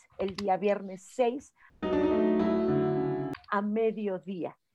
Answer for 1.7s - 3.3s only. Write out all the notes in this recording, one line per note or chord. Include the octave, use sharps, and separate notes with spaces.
F#3 D#4
D4
D#4
A3
F#3 E4
D3
C#3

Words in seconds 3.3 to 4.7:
a mediodía.